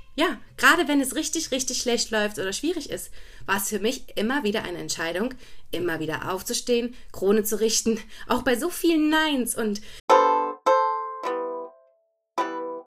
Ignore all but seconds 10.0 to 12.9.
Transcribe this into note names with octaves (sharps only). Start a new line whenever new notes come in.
D3 G3 B3 A4 C5
A4 C5
E3 G3 B3
E3 G3 B3 G4 B4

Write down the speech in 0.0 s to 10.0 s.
Ja, gerade wenn es richtig, richtig schlecht läuft oder schwierig ist, war es für mich immer wieder eine Entscheidung, immer wieder aufzustehen, Krone zu richten, auch bei so vielen Neins und